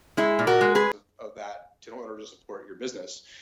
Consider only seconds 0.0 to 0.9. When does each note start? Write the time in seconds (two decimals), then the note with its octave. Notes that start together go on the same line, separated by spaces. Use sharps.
0.17 G#3 E4 G#4
0.39 A#2
0.47 F#4 A#4
0.61 G#3
0.75 G#4 B4